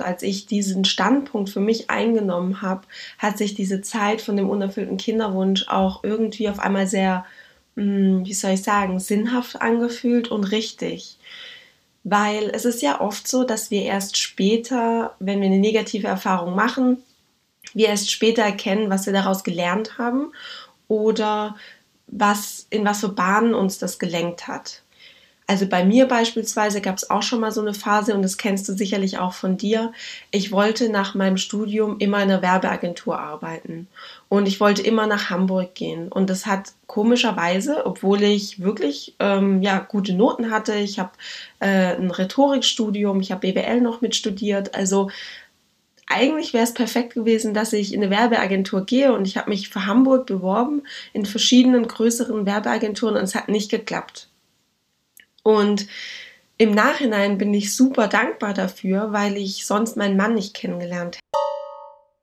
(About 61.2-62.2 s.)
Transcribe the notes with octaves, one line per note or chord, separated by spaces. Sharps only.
C#5 D5 A5 A#5 C#6 D#6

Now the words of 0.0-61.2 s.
als ich diesen Standpunkt für mich eingenommen habe, hat sich diese Zeit von dem unerfüllten Kinderwunsch auch irgendwie auf einmal sehr, hm, wie soll ich sagen, sinnhaft angefühlt und richtig. Weil es ist ja oft so, dass wir erst später, wenn wir eine negative Erfahrung machen, wir erst später erkennen, was wir daraus gelernt haben oder was, in was für Bahnen uns das gelenkt hat. Also bei mir beispielsweise gab es auch schon mal so eine Phase und das kennst du sicherlich auch von dir. Ich wollte nach meinem Studium immer in einer Werbeagentur arbeiten und ich wollte immer nach Hamburg gehen und das hat komischerweise, obwohl ich wirklich ähm, ja gute Noten hatte, ich habe äh, ein Rhetorikstudium, ich habe BWL noch mitstudiert, also eigentlich wäre es perfekt gewesen, dass ich in eine Werbeagentur gehe und ich habe mich für Hamburg beworben in verschiedenen größeren Werbeagenturen und es hat nicht geklappt. Und im Nachhinein bin ich super dankbar dafür, weil ich sonst meinen Mann nicht kennengelernt